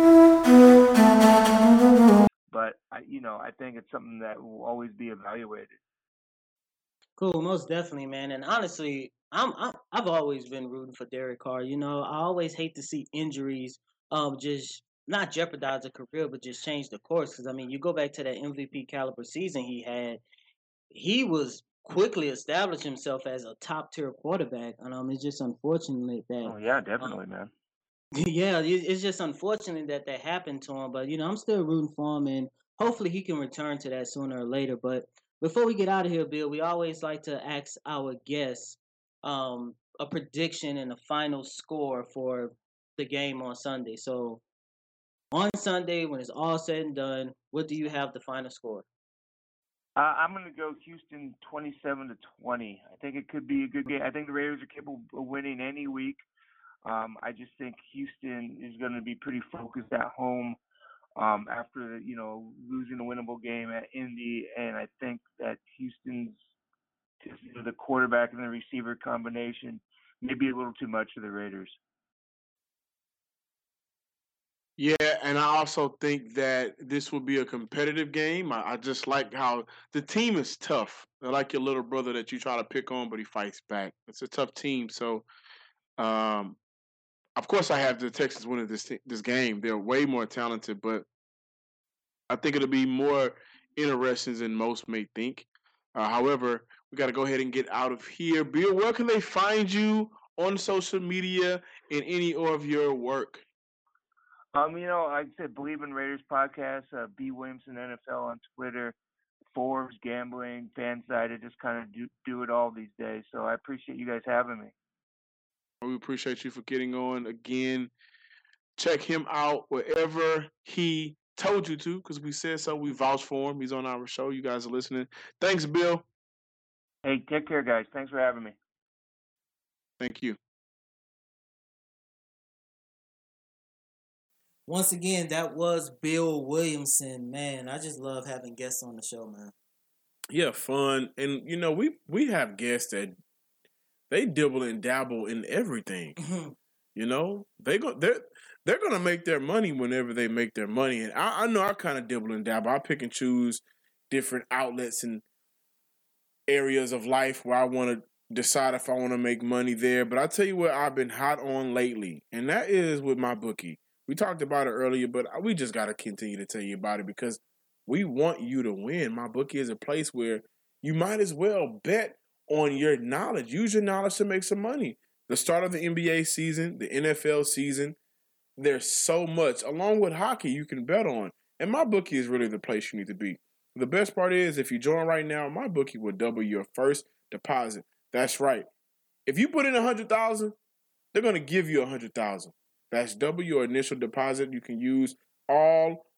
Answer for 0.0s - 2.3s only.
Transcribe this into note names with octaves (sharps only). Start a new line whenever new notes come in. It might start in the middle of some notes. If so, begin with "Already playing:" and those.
Already playing: E4
B3
A3
A3
A3
A#3
B3
A#3
G#3